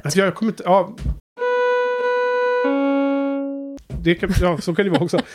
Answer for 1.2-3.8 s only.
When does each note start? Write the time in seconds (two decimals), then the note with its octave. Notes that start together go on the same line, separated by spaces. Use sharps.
1.38 B4
2.02 B4
2.64 C#4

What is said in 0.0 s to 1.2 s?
Alltså jag kommer inte... Ja,